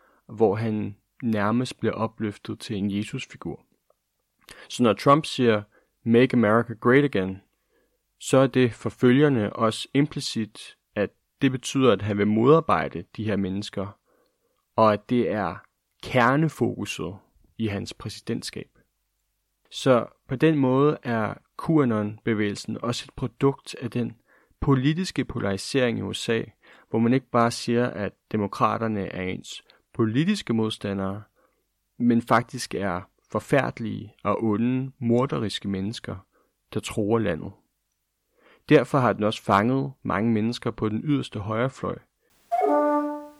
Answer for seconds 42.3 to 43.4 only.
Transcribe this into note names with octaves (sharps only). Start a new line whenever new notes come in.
F5
F#5
G#4
D4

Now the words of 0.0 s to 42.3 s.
hvor han nærmest bliver opløftet til en Jesusfigur. Så når Trump siger, Make America Great Again, så er det for følgerne også implicit, at det betyder, at han vil modarbejde de her mennesker, og at det er kernefokuset i hans præsidentskab. Så på den måde er QAnon-bevægelsen også et produkt af den politiske polarisering i USA, hvor man ikke bare siger, at demokraterne er ens politiske modstandere, men faktisk er forfærdelige og onde, morderiske mennesker, der tror landet. Derfor har den også fanget mange mennesker på den yderste højrefløj,